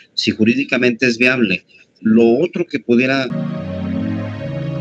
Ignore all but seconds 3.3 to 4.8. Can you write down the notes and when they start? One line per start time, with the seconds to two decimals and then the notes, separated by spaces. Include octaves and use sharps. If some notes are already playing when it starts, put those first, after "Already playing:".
Already playing: C3 D#3 F#3 A#3 C#5 D#5
3.54 F#2 D#3 F#3 A3 C4
3.93 G#2 F3 A3 C4 D#4
4.31 D#2 C#3 E3 C#5 D#5